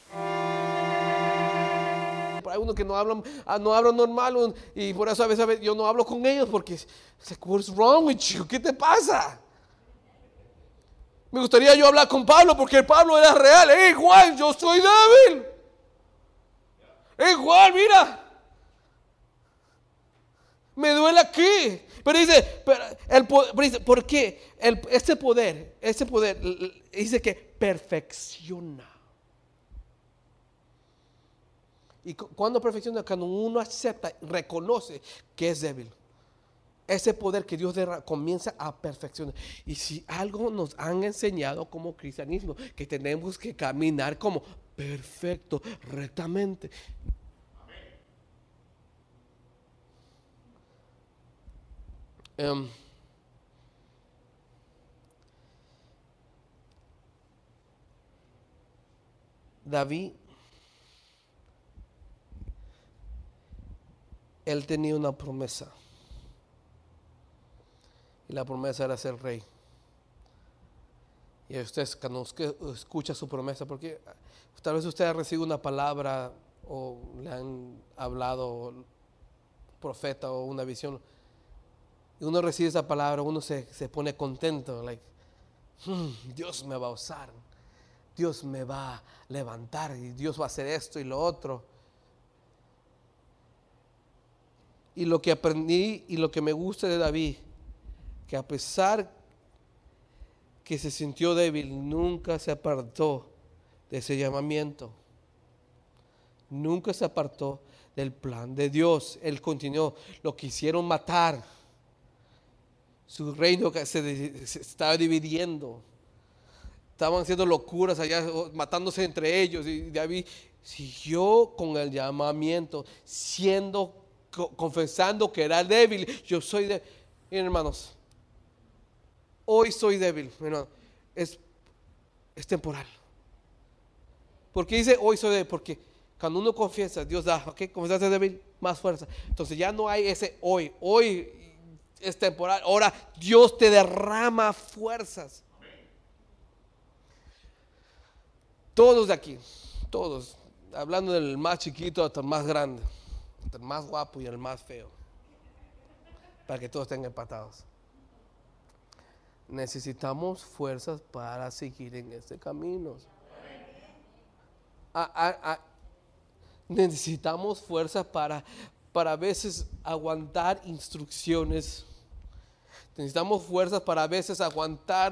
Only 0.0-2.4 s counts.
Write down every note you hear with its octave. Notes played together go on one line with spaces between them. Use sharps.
E3 G3 F4